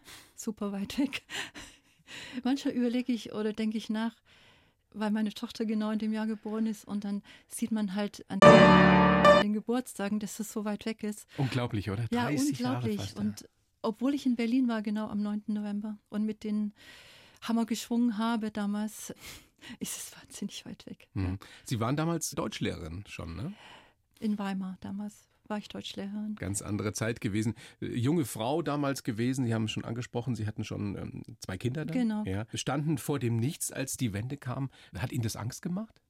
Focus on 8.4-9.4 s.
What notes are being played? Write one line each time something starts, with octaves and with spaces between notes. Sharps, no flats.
D#2 D3 F#3 A3 D5
D5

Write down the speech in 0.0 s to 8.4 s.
Super weit weg. Manchmal überlege ich oder denke ich nach, weil meine Tochter genau in dem Jahr geboren ist und dann sieht man halt an